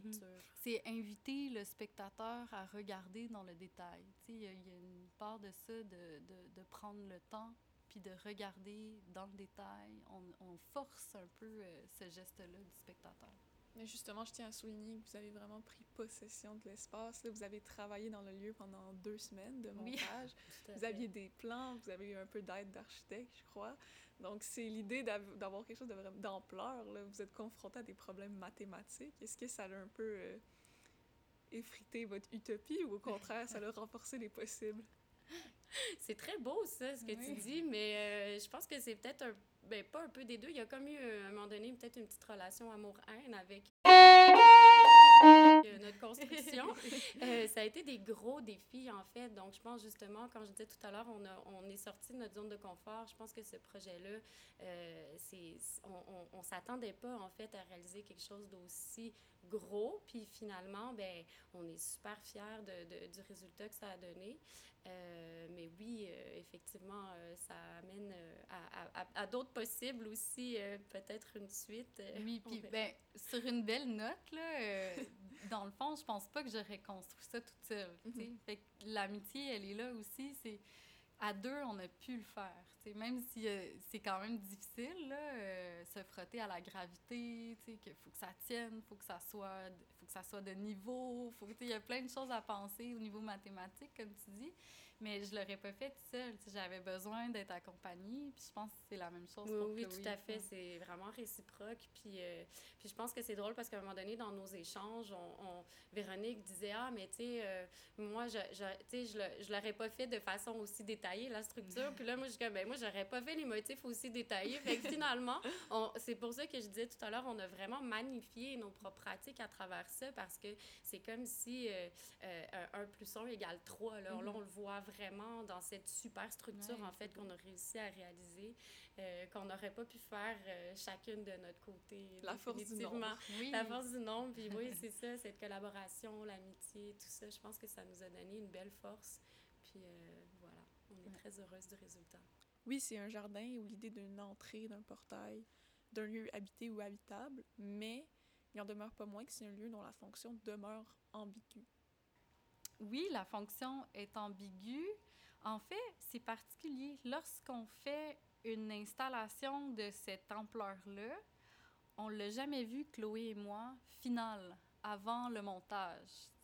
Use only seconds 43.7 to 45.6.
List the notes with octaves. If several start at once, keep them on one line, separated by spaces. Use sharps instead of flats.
F#4
A#4
A#5
D#4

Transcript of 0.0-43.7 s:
lectures. C'est inviter le spectateur à regarder dans le détail. Il y, a une part de ça, de, de, de prendre le temps puis de regarder dans le détail. On, on force un peu euh, ce geste-là du spectateur. Mais justement, je tiens à souligner que vous avez vraiment pris possession de l'espace. Vous avez travaillé dans le lieu pendant deux semaines de montage. vous aviez des plans, vous avez eu un peu d'aide d'architecte, je crois. Donc, c'est l'idée d'avoir quelque chose d'ampleur. Vous êtes confronté à des problèmes mathématiques. Est-ce que ça a un peu euh, effrité votre utopie ou au contraire, ça a renforcé les possibles? C'est très beau, ça, ce que tu dis, mais euh, je pense que c'est peut-être un ben, pas un peu des deux. Il y a comme eu, à un moment donné, peut-être une petite relation amour-haine avec